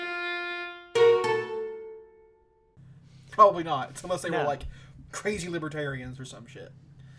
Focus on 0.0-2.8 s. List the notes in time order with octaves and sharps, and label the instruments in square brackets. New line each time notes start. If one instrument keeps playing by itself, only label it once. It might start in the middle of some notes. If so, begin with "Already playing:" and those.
Already playing: [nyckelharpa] F4
[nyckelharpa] F#4 [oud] A#4
[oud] A4